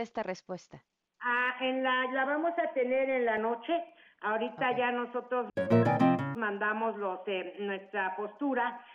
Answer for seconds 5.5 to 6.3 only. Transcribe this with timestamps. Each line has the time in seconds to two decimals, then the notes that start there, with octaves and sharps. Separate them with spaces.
5.57 F#2 C#5
5.70 A#2 F3 A#4 E5
5.85 B2 D#3 D5 G5 G#5
5.99 C3 F3 C4 D#5 G5
6.19 C#3